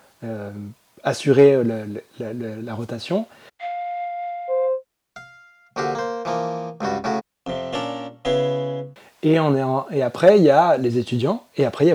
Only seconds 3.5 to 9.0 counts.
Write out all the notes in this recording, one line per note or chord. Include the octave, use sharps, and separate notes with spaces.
F5
C5
F5
A#1 D3 F#4 G4 F5
A#3 C5
E3 F3 A#3
C#2 G2 G3 F#4
A2 C#3 C#4 F#4
F2 C3
A#2 C#4 D4 A4 A#4
C#3 B3 E4 F#4 G#4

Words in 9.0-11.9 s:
Et, on est et après, il y a les étudiants, et après, il y a